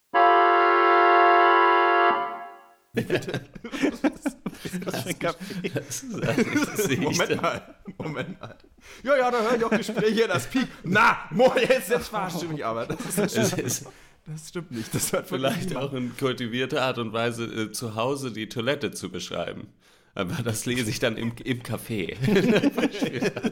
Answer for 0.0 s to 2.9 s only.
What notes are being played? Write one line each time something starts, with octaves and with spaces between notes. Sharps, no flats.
F4 G4 A4 C#5 F5 B5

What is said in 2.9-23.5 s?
Bitte? Das ist ein Café. Das ist, das sehe ich Moment mal, Moment mal. Ja, ja, da höre ich auch Gespräche, das Peak. Na, Mo, jetzt, jetzt verarschst du mich aber. Das, ist, Es ist das stimmt nicht. Das hört vielleicht auch eine kultivierte Art und Weise, äh, zu Hause die Toilette zu beschreiben. Aber das lese ich dann im, im Café.